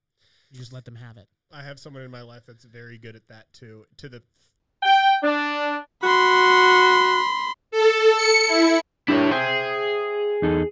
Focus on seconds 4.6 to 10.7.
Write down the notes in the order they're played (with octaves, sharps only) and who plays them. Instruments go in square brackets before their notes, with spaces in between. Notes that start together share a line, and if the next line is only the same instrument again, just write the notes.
[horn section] G5
D4
[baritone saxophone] F#4 [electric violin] B5 C6
[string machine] A4
C#7
E4
[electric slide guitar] D4 G4 A#4 [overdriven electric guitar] E4 C#5
[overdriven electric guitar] G#4 [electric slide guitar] C5 E5 G5
[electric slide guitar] E2 D#4 A4